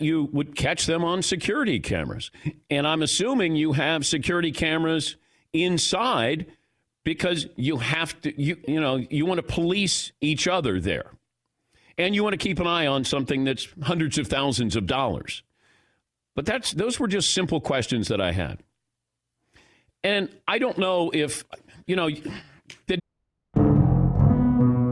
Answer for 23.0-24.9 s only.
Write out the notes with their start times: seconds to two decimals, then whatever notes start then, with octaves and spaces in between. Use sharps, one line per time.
23.56 D#1 G#1 G#2 D3
23.76 F1
24.15 G1 C#2
24.30 B3
24.60 B2